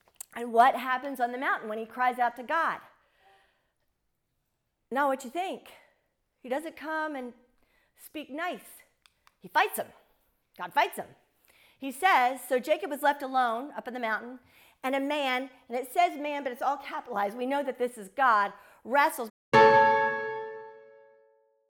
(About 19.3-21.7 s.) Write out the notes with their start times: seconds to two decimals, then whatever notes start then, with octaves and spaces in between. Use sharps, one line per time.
19.53 A4 C#5